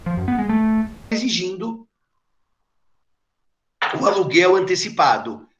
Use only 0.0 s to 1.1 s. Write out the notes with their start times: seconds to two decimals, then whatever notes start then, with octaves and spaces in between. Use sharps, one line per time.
0.06 F3
0.17 F#2
0.28 B3
0.39 G#3
0.49 A3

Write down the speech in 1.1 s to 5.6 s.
exigindo o aluguel antecipado.